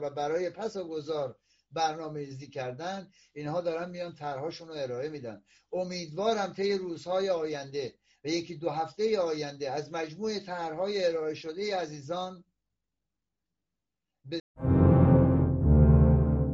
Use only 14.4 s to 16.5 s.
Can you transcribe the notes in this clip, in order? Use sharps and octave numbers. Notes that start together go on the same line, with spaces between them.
F#1 F2 C3 D#3 E3 C4
D2 C3 D#3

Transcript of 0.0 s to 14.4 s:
و برای پس و گذار برنامه ریزی کردن اینها دارن میان طرحهاشون رو ارائه میدن. امیدوارم طی روزهای آینده و یکی دو هفته آینده از مجموع طرحهای ارائه شده عزیزان به